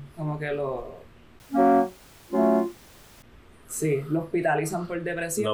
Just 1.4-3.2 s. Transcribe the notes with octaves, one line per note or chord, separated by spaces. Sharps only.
F#3 A#3 C#4
F#3 A3 C#4 F4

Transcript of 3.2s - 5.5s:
Sí, lo hospitalizan por Lo depresión.